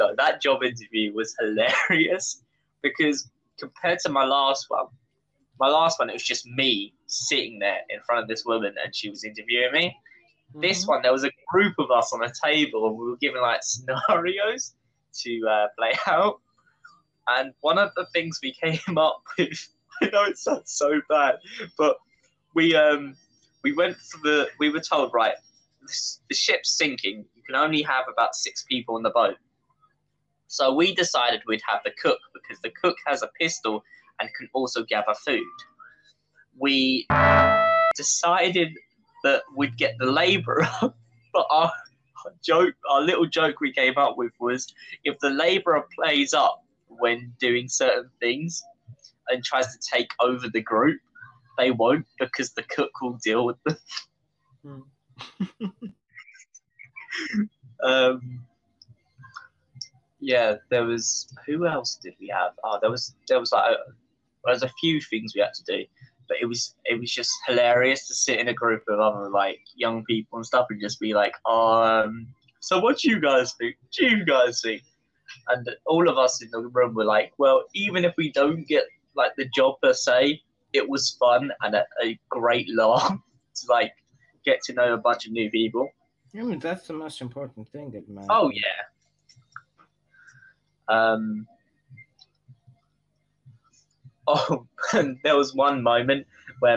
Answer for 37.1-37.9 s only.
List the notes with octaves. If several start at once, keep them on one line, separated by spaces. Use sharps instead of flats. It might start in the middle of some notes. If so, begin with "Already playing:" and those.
Already playing: F2 D3 G#3
E5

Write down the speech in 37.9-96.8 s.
decided that we'd get the labourer, but our joke, our little joke we came up with was if the labourer plays up when doing certain things and tries to take over the group, they won't because the cook will deal with them. Hmm. um, yeah, there was who else did we have? Oh, there was there was like a, there was a few things we had to do, but it was it was just hilarious to sit in a group of other like young people and stuff and just be like, um, so what do you guys think? Do you guys think? And all of us in the room were like, well, even if we don't get like the job per se, it was fun and a, a great laugh to like get to know a bunch of new people. I mean, that's the most important thing, in my Oh yeah. Um. Oh, there was one moment where